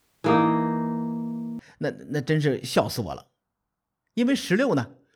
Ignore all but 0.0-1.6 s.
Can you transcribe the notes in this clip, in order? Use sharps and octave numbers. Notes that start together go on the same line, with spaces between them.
E3 A#3 D#4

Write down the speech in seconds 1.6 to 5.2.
那那真是笑死我了。因为石榴呢，